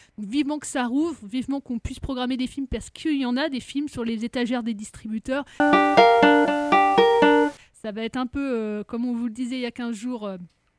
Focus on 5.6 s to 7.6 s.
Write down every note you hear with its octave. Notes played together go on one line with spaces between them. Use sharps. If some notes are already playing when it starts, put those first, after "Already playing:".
Already playing: D4 G5
G4
A#4 F5
D4
D4
G4
A#4
D4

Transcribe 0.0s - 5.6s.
Donc, vivement que ça rouvre, vivement qu'on puisse programmer des films, parce qu'il y en a des films sur les étagères des distributeurs.